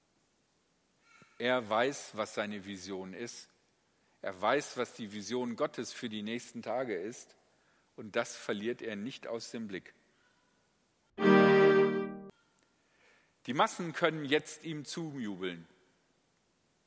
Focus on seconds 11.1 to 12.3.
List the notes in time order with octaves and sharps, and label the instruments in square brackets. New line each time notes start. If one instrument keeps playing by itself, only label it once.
[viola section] D#3 G3 A#3 G4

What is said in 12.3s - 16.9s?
Die Massen können jetzt ihm zujubeln.